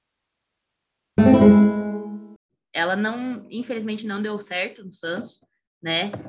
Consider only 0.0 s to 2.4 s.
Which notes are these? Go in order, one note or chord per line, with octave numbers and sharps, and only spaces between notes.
A3
C4
E4
G#3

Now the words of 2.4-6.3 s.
ela não, infelizmente, não deu certo no Santos, né?